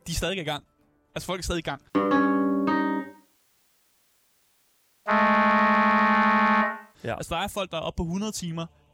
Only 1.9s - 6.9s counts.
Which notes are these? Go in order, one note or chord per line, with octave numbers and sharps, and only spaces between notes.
G2
C#4
D#4
G#3 A3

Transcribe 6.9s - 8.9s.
Ja. Altså der er folk, der er oppe på 100 timer,